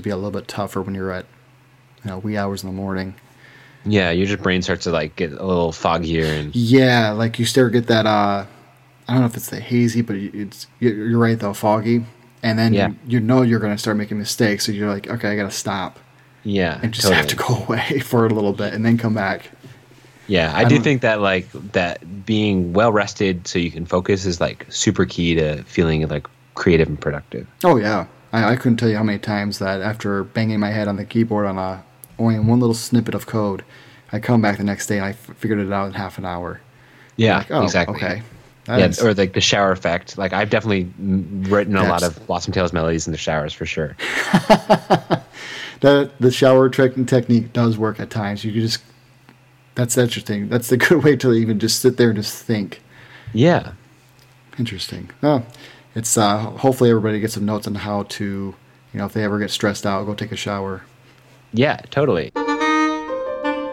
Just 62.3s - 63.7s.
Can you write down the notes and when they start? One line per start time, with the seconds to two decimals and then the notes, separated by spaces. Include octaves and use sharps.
62.36 D4 A#4
62.48 D4
62.60 D#4
63.08 C5
63.26 D5
63.44 D4 C5